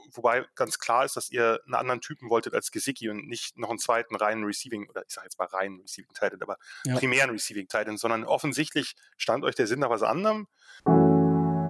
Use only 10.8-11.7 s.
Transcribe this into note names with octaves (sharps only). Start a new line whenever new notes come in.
F#2 E3 A3 F#4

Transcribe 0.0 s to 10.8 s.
wobei ganz klar ist, dass ihr einen anderen Typen wolltet als Gesicki und nicht noch einen zweiten reinen Receiving, oder ich sage jetzt mal reinen Receiving Titan, aber ja. primären Receiving Titan, sondern offensichtlich stand euch der Sinn nach was anderem.